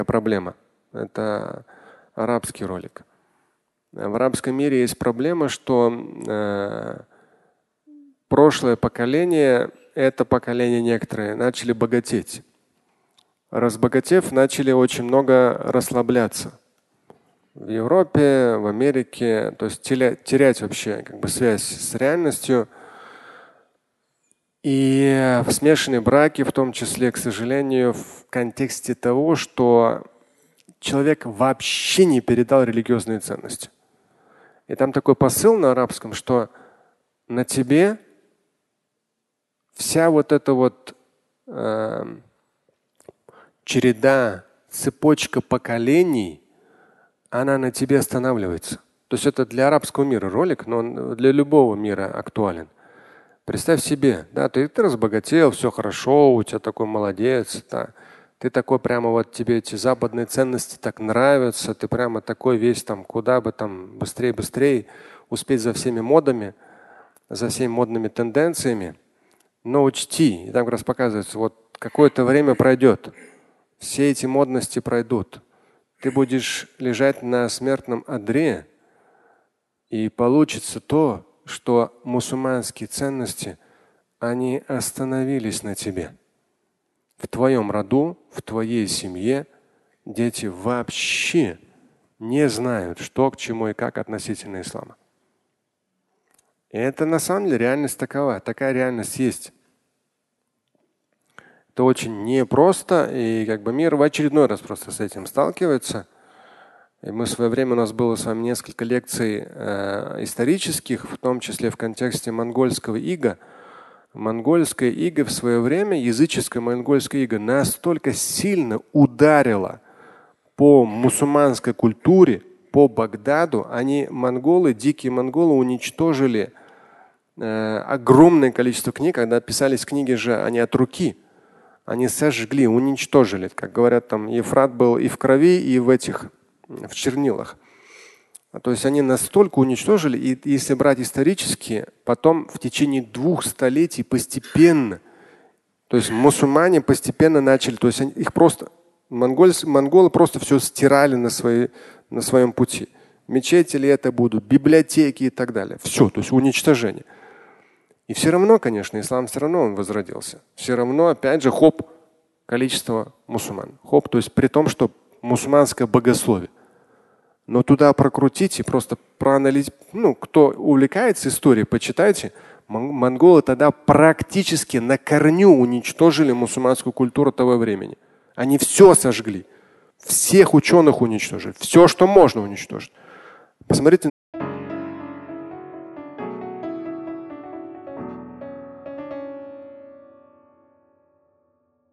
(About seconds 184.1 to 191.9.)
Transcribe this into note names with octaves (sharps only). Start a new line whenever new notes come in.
E4
F#2 C#3 G#3 D4
E4
D4
E4
F#4
E4
D4
B2 F#3 A3 G#4
F#4
E4
E4
E4
D4
F#4
E4
F#4
C#4
E2 B2 F#3 A3 D4
C#4
C#4
D4
C#4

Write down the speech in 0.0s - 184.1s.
проблема. Это арабский ролик. В арабском мире есть проблема, что э, прошлое поколение, это поколение некоторые, начали богатеть. Разбогатев, начали очень много расслабляться. В Европе, в Америке, то есть терять вообще как бы связь с реальностью. И в смешанные браки, в том числе, к сожалению, в контексте того, что человек вообще не передал религиозные ценности. И там такой посыл на арабском, что на тебе вся вот эта вот э, череда, цепочка поколений, она на тебе останавливается. То есть это для арабского мира ролик, но он для любого мира актуален. Представь себе, да, ты, ты разбогател, все хорошо, у тебя такой молодец, да. Ты такой прямо вот тебе эти западные ценности так нравятся, ты прямо такой весь там, куда бы там быстрее, быстрее успеть за всеми модами, за всеми модными тенденциями. Но учти, и там как раз показывается, вот какое-то время пройдет, все эти модности пройдут. Ты будешь лежать на смертном одре, и получится то, что мусульманские ценности, они остановились на тебе. В твоем роду, в твоей семье дети вообще не знают, что к чему и как относительно ислама. Это на самом деле реальность такова. Такая реальность есть. Это очень непросто, и как бы мир в очередной раз просто с этим сталкивается. И мы в свое время, у нас было с вами несколько лекций э, исторических, в том числе в контексте монгольского ига. Монгольское иго в свое время, языческое монгольское иго, настолько сильно ударило по мусульманской культуре, по Багдаду. Они, монголы, дикие монголы, уничтожили огромное количество книг, когда писались книги же они от руки, они сожгли, уничтожили. Как говорят, там Ефрат был и в крови, и в этих, в чернилах. А то есть они настолько уничтожили, и если брать исторически, потом в течение двух столетий постепенно, то есть мусульмане постепенно начали, то есть их просто, монголы, монголы просто все стирали на, свои, на своем пути. Мечети ли это будут, библиотеки и так далее. Все, то есть уничтожение. И все равно, конечно, ислам все равно он возродился. Все равно, опять же, хоп, количество мусульман. Хоп, то есть при том, что мусульманское богословие. Но туда прокрутите, просто проанализируйте. Ну, кто увлекается историей, почитайте. Монголы тогда практически на корню уничтожили мусульманскую культуру того времени. Они все сожгли. Всех ученых уничтожили. Все, что можно уничтожить. Посмотрите